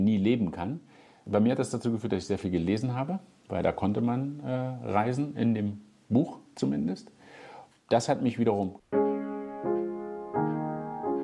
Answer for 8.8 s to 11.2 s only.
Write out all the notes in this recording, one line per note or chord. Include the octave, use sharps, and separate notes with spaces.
G#3 C#4 G#4
F3 G#3 F4
D#3 A#3 D#4 G#4
G#3 C#4 F4 G#4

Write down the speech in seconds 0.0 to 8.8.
nie leben kann. Bei mir hat das dazu geführt, dass ich sehr viel gelesen habe, weil da konnte man äh, reisen, in dem Buch zumindest. Das hat mich wiederum